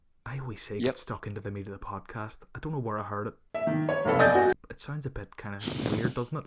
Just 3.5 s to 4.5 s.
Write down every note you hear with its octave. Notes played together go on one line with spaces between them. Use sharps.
E5
D#3
C#5
F1 B1 B3 A4
D5 D#5 G#5 D#6 G6 A6
F#4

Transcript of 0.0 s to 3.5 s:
I always say Yep. get stuck into the meat of the podcast. I don't know where I heard it.